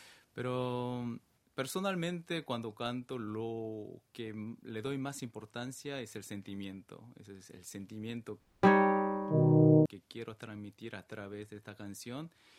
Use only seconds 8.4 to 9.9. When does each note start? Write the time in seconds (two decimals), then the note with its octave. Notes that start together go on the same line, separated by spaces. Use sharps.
8.63 G3 D#4 C#5
9.31 B2 D#3